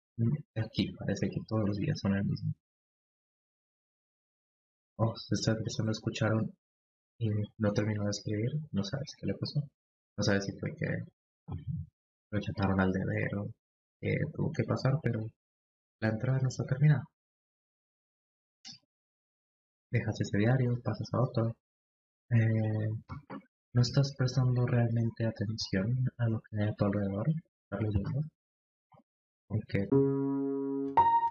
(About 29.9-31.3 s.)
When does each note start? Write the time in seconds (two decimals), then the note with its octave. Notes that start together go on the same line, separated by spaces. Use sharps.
29.92 C#3
30.97 A#5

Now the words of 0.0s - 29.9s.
Aquí parece que todos los días son el mismo. Oh, se está empezando a y no terminó de escribir. No sabes qué le pasó. No sabes si fue que lo echaron al deber o que tuvo que pasar, pero la entrada no está terminada. Dejas ese diario, pasas a otro. Eh, no estás prestando realmente atención a lo que hay a tu alrededor. Estás leyendo. Aunque